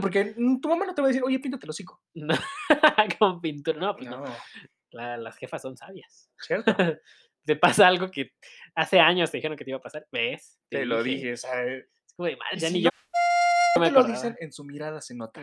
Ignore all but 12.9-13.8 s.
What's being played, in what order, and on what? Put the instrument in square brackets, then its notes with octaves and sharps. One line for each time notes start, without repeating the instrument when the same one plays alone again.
[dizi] F5